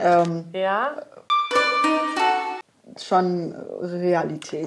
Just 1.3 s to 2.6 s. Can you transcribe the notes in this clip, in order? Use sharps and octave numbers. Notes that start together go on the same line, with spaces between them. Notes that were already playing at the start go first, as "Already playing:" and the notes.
Already playing: D6
B4 D5
D#4
F#4 A4